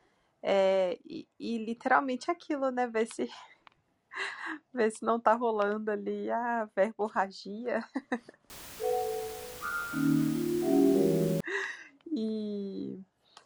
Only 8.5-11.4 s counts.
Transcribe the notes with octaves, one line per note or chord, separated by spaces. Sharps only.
A4 B4 F#5
D6 D#6 F6 F#6
D#3 A#3 C#4 D#4
F4
G3 C#4 E4 G4 E5 F#5
E3 G#3 F#4 A#4 C#5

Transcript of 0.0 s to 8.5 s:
É, e, e, literalmente aquilo, né? Ver se, ver se não tá rolando ali a verborragia.